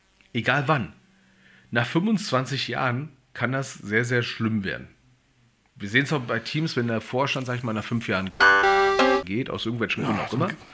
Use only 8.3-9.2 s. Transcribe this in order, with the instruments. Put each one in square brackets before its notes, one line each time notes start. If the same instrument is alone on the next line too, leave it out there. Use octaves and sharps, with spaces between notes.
[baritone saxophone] G2 [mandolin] F#6
[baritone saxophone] G3 [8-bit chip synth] G4
[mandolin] C4 [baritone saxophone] C#4